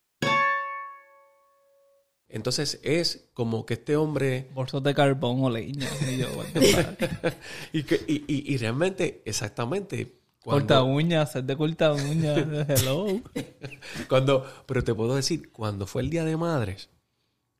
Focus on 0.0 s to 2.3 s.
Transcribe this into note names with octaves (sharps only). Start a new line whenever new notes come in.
C#5 A5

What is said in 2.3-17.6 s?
Entonces es como que este hombre... Bolsos de carbón o leña. Y yo, que, y, y- y realmente, exactamente... Corta Cuando, uñas, set de corta uñas. Hello. cuando, pero te puedo decir, cuando fue el Día de Madres,